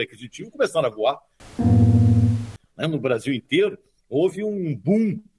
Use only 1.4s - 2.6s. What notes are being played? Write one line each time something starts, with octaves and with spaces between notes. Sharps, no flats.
F#2 A2 A#3 B3